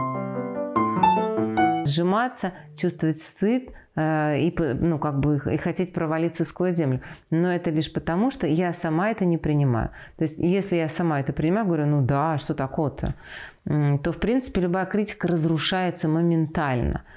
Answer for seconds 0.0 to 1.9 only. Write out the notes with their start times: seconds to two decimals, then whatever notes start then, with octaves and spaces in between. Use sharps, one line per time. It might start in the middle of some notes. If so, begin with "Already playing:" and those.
Already playing: C3 C6
0.14 G3
0.35 B3
0.55 D4
0.75 A2 C6
0.96 F#3
1.03 A5
1.16 A3
1.37 A2
1.57 E3 F#5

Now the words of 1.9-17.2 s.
сжиматься, чувствовать стыд э, и, ну, как бы, и хотеть провалиться сквозь землю. Но это лишь потому, что я сама это не принимаю. То есть если я сама это принимаю, говорю, ну да, что такое-то, то, в принципе, любая критика разрушается моментально.